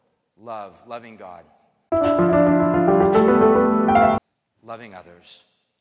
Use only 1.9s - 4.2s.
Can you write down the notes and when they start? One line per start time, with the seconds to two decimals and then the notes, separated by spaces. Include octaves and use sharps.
1.92 E4
2.01 D4
2.05 E4
2.19 F3 F4
2.29 E4
2.33 D4
2.47 D4
2.60 E4
2.74 F3 F4
2.88 G3 G4
3.00 G3 G4
3.14 A3 A4
3.28 B3 B4
3.41 A3 A4
3.55 B3 B4
3.88 G5
3.95 F5
4.02 E5